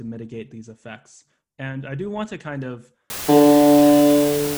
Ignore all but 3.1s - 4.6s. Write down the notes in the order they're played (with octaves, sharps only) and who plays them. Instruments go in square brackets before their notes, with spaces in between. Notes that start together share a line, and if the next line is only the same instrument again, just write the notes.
[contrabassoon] D3